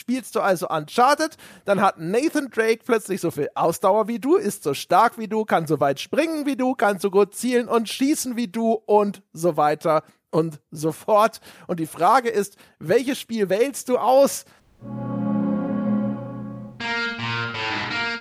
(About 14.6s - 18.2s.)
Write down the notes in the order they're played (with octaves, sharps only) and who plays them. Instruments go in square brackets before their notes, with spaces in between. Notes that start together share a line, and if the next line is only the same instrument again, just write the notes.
[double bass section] B2 F3 G#3 C#4
[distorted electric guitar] A#3
A#2
A2
G#2 B2
A#3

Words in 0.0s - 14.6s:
Spielst du also Uncharted, dann hat Nathan Drake plötzlich so viel Ausdauer wie du, ist so stark wie du, kann so weit springen wie du, kann so gut zielen und schießen wie du und so weiter und so fort. Und die Frage ist, welches Spiel wählst du aus,